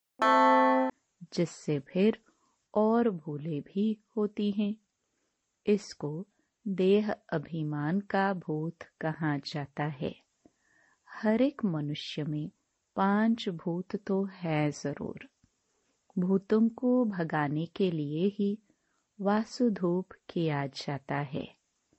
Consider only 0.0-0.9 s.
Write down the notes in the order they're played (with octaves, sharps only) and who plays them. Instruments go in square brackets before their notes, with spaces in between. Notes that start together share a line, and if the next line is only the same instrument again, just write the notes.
[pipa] A3 [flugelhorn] C4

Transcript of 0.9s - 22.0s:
जिससे फिर और भूले भी होती हैं। इसको देह अभिमान का भूत कहा जाता है। हर एक मनुष्य में पाँच भूत तो है ज़रूर। भूतों को भगाने के लिए ही वासुधूप किया जाता है।